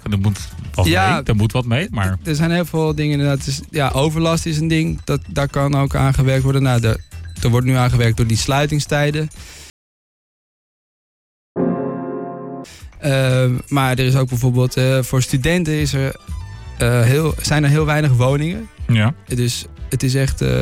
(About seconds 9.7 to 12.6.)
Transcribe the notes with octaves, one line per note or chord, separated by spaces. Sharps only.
C#3 F3 F#3 A#3 C4 C#4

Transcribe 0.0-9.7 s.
En er moet wat ja, mee. Er moet wat mee. Maar... Er zijn heel veel dingen inderdaad. Dus, ja, overlast is een ding. Dat, daar kan ook aan gewerkt worden. Nou, de, er wordt nu aangewerkt door die sluitingstijden.